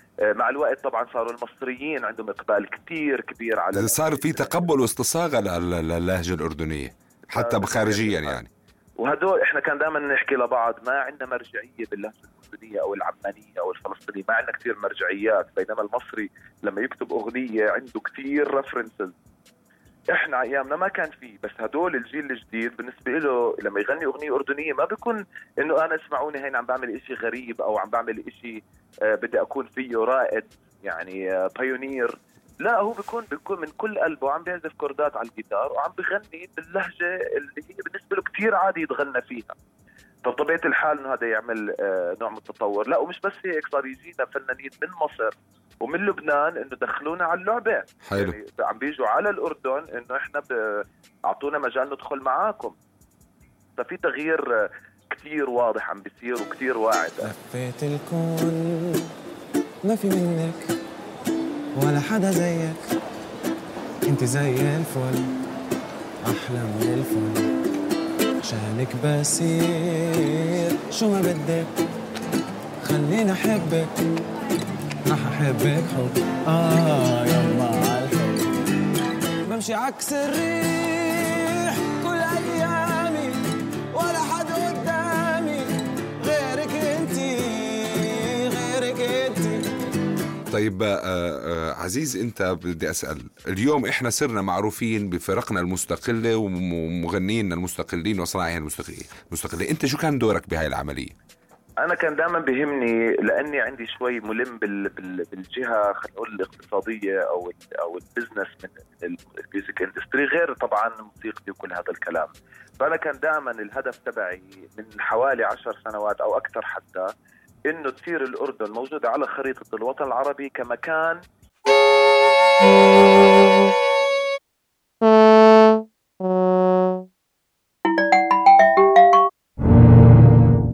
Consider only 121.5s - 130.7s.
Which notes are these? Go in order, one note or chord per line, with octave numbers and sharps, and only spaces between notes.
G#4 C#5 F5 A5
G3 B4
A3
F#3
E4
D5
F#5
B5
G5
E5
G4
F5
C#6
F#1 B1 E2 A#2 D3 A#3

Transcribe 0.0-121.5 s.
آه، مع الوقت طبعا صاروا المصريين عندهم إقبال كثير كبير على صار في تقبل واستصاغه للهجه الأردنية حتى آه، خارجيا يعني. وهدول إحنا كان دائما نحكي لبعض ما عندنا مرجعية باللهجة الاردنيه أو العمانية أو الفلسطينية ما عندنا كثير مرجعيات بينما المصري لما يكتب أغنية عنده كثير ريفرنسز إحنا أيامنا ما كان في بس هدول الجيل الجديد بالنسبة له لما يغني أغنية أردنية ما بيكون إنه أنا اسمعوني هين عم بعمل إشي غريب أو عم بعمل إشي آه بدي أكون فيه رائد يعني آه pioneer لا هو بيكون بيكون من كل قلبه عم بيعزف chord ات على الجيتار وعم بغني باللهجة اللي هي بالنسبة له كثير عادي يتغنى فيها. فبطبيعه الحال إنه هذا يعمل آه نوع من التطور. لا ومش بس هيك صار يجينا فنانين من مصر ومن لبنان إنه دخلونا على اللعبة. حلو. يعني عم بيجوا على الأردن إنه إحنا أعطونا مجال ندخل معاكم. ففي تغيير آه، كثير واضح عم بيصير وكثير واعد. لفيت الكون ما في منك ولا حدا زيك. أنت زي الفل أحلى من الفل. عشانك بسير شو ما بدك خليني أحبك. رح أحبك حب. آه يما عالحب بمشي عكس الريح طيب آه، آه، عزيز انت بدي أسأل. اليوم إحنا صرنا معروفين بفرقنا المستقلة ومغنينا المستقلين وصناعينا المستقلين المستقلين. انت شو كان دورك بهاي العملية؟ أنا كان دائما بيهمني لأني عندي شوي ملم بال بال بالجهة خلينا نقول الاقتصادية أو ال أو البزنس من ال music industry غير طبعا موسيقتي وكل هذا الكلام. فأنا كان دائما الهدف تبعي من حوالي عشر سنوات أو أكثر حتى إنه تصير الأردن موجودة على خريطة الوطن العربي كمكان